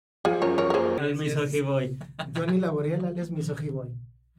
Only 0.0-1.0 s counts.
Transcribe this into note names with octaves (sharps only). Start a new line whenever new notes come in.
F3 F4 G#4
F#2 A#4 C#5
F#2 A#4 C#5
A#4
A#3 G#4 C5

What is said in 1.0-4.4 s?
Al misogiboy. Johnny Laboriel, alias Misogiboy.